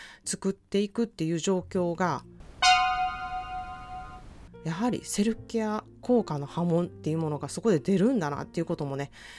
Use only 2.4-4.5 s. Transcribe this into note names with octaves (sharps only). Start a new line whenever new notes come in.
F#5 C6 D#6 F6